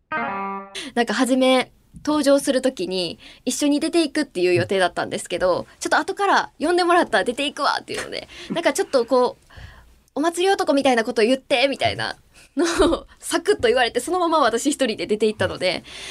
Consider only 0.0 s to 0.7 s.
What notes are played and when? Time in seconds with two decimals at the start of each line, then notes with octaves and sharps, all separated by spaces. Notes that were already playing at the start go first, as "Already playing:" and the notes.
0.12 D#4
0.17 A#3
0.22 C#4
0.28 G3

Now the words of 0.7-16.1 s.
なんか初め登場するときに一緒に出ていくっていう予定だったんですけど、ちょっと後から呼んでもらったら出ていくわっていうので、 なんかちょっとこう、お祭り男みたいなことを言って、みたいなのをサクッと言われて、そのまま私一人で出て行ったので、